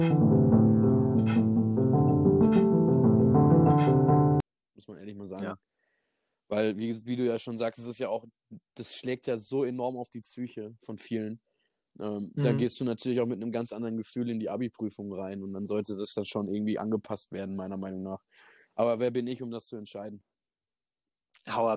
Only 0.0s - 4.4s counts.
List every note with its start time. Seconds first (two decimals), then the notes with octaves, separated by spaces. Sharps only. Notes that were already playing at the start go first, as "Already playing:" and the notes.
Already playing: E3
0.10 D3
0.21 A2
0.31 C3
0.52 A2
0.83 C3
1.15 A2
1.36 A2
1.56 A2
1.77 C3
1.93 D3
2.08 D3
2.25 G3
2.41 A3
2.55 G3
2.72 E3
2.88 C3
3.04 A2
3.19 C3
3.34 D3
3.50 E3
3.66 D3
3.87 C3
4.08 D3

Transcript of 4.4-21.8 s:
muss man ehrlich mal sagen. Ja. Weil, wie, wie du ja schon sagst, es ist ja auch, das schlägt ja so enorm auf die Psyche von vielen. Ähm, Dann Mhm. gehst du natürlich auch mit einem ganz anderen Gefühl in die Abi-Prüfung rein und dann sollte das dann schon irgendwie angepasst werden, meiner Meinung nach. Aber wer bin ich, um das zu entscheiden? Hauer